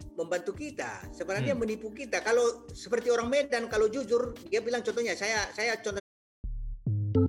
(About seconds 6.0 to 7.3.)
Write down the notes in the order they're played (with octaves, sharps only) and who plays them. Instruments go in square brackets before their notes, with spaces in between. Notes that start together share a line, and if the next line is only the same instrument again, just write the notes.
[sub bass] D1
G#2
[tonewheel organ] G2 C4 A4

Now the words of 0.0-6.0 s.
membantu kita, sebenarnya Hmm. menipu kita. Kalau seperti orang Medan kalau jujur dia bilang contohnya saya saya contoh